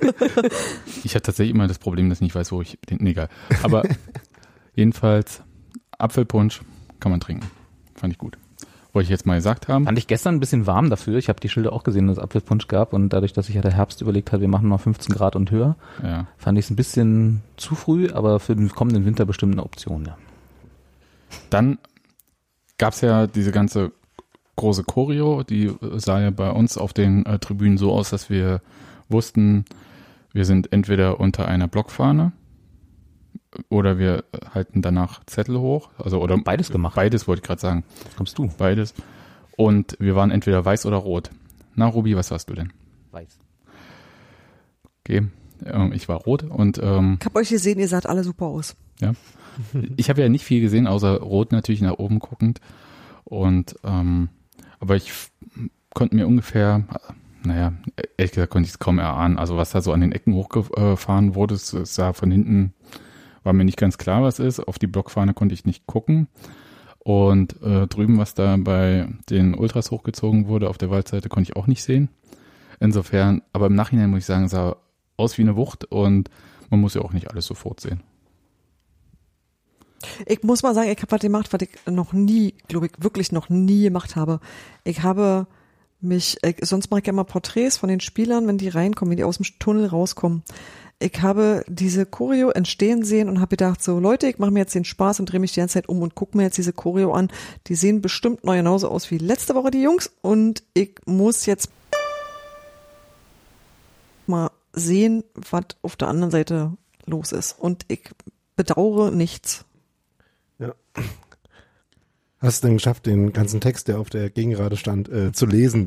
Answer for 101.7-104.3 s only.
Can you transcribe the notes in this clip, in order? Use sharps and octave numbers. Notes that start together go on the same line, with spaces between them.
D5 D6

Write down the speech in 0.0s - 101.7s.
Ich habe tatsächlich immer das Problem, dass ich nicht weiß, wo ich den. Nee, egal. Aber jedenfalls, Apfelpunsch kann man trinken. Fand ich gut. Wollte ich jetzt mal gesagt haben. Fand ich gestern ein bisschen warm dafür. Ich habe die Schilder auch gesehen, dass es Apfelpunsch gab und dadurch, dass sich ja der Herbst überlegt hat, wir machen mal 15 Grad und höher, Ja. fand ich es ein bisschen zu früh, aber für den kommenden Winter bestimmt eine Option, ja. Dann gab's ja diese ganze große Choreo, die sah ja bei uns auf den äh, Tribünen so aus, dass wir wussten, wir sind entweder unter einer Blockfahne oder wir halten danach Zettel hoch, also oder Beides gemacht. Beides wollte ich gerade sagen, Kommst du? beides. Und wir waren entweder weiß oder rot. Na, Ruby, was warst du denn? Weiß. Okay, ähm, ich war rot und ähm, Ich hab euch gesehen, ihr saht alle super aus. ich habe ja nicht viel gesehen, außer rot natürlich nach oben guckend. Und ähm, aber ich konnte mir ungefähr, äh, naja, ehrlich gesagt konnte ich es kaum erahnen. Also was da so an den Ecken hochgefahren wurde, es sah von hinten, war mir nicht ganz klar, was ist. Auf die Blockfahne konnte ich nicht gucken. Und äh, drüben, was da bei den Ultras hochgezogen wurde, auf der Waldseite, konnte ich auch nicht sehen. Insofern, aber im Nachhinein muss ich sagen, sah aus wie eine Wucht und man muss ja auch nicht alles sofort sehen. Ich muss mal sagen, ich habe was gemacht, was ich noch nie, glaube ich, wirklich noch nie gemacht habe. Ich habe mich, ich, sonst mache ich ja mal Porträts von den Spielern, wenn die reinkommen, wenn die aus dem Tunnel rauskommen. Ich habe diese Choreo entstehen sehen und habe gedacht, so Leute, ich mache mir jetzt den Spaß und drehe mich die ganze Zeit um und gucke mir jetzt diese Choreo an. Die sehen bestimmt noch genauso aus wie letzte Woche die Jungs und ich muss jetzt